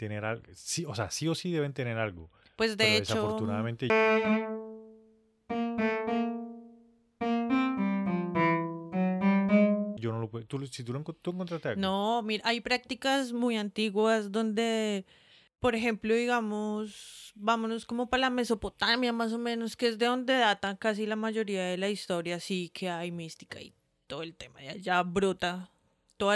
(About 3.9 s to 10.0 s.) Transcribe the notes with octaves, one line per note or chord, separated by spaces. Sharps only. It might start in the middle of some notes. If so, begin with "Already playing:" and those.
Already playing: A3
A#3
A3
A#3
A#3
C4
G3
F3
E3
F#3
G3
G#3